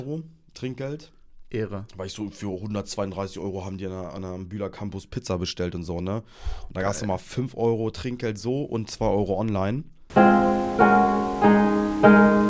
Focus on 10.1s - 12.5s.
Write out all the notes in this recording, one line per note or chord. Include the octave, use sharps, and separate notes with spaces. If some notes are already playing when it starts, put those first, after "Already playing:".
G#3 C4 F4 G#4
G#3 C#4 F#4 A#4
G#3 D#4 G#4
G#3 D#4 A#4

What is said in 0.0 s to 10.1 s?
Euro. Trinkgeld. Ehre. Weil ich so für 132 Euro haben die an, einem Bühler Campus Pizza bestellt und so, ne? Und da gab es nochmal 5 Euro Trinkgeld so und 2 Euro online.